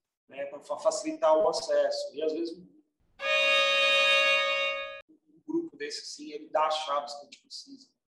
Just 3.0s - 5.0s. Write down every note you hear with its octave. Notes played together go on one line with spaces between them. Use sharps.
C#5 D#5